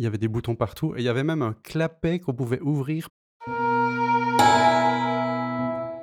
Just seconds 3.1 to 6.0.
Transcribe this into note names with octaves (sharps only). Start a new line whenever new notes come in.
B2 B3 A#4
E4 G#5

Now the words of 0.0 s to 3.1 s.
y avait des boutons partout et il y avait même un clapet qu'on pouvait ouvrir